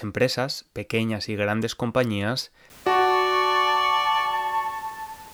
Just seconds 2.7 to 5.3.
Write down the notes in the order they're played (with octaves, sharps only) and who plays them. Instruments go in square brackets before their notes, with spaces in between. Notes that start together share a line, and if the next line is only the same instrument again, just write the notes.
[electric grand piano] F#4 [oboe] D5 [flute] A5 [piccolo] C#6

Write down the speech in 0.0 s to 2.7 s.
empresas, pequeñas y grandes compañías,